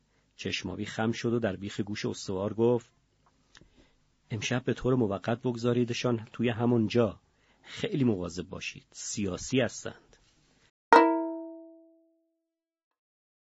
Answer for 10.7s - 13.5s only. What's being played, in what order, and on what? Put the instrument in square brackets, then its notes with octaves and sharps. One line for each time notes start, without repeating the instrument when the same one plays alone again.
[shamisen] E4 A#4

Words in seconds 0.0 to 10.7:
چشمابی خم شد و در بیخ گوش استوار گفت امشب به طور موقت بگذاریدشان توی همون جا خیلی مواظب باشید سیاسی هستند.